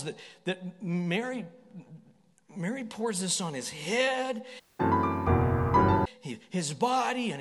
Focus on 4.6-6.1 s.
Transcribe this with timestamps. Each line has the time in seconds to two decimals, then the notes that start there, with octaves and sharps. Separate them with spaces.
4.79 F#2 E3 A3 C4 A5
4.92 B5
5.03 D6
5.26 F#1 E2 B2 D6
5.73 G1 F#2 E3 G3 B5
5.88 A5